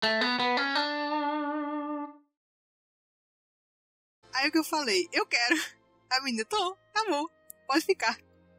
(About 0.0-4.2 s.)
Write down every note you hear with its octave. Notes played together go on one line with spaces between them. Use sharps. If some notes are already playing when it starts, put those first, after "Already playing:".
A3
B3
B3
C#4
D4